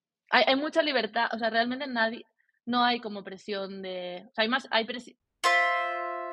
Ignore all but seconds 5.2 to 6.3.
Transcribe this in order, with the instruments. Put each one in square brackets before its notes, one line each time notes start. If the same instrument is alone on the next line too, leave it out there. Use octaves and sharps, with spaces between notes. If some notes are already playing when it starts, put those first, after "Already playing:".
[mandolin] F4 C5 E5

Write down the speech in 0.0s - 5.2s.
hay, hay mucha libertad, o sea, realmente nadie, no hay como presión de, o sea, hay más, hay